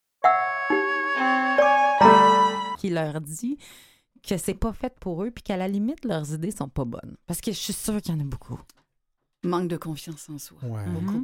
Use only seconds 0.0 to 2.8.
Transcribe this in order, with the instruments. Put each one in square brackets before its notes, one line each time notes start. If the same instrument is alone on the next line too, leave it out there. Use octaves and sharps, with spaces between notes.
[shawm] C#5 [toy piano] E5 F#5 E6
[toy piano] D#4 G4
[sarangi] C4
[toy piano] D5 D6 [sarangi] G#5
[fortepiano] G3 A3 [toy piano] D5 A#5 [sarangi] B5